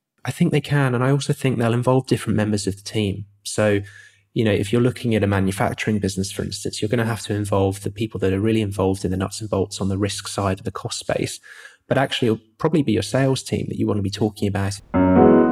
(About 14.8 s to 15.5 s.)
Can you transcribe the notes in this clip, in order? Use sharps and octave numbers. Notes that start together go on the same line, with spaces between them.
F#2
E3 G#3 B3 F#4